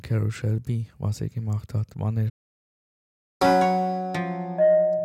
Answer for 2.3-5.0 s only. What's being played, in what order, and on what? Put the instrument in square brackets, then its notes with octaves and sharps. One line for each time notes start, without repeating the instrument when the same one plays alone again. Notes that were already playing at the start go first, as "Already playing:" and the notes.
[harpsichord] F#3 [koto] C#4 B4
[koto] C#5
F3
[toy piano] D#5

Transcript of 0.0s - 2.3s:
Carol Shelby, was er gemacht hat, wann er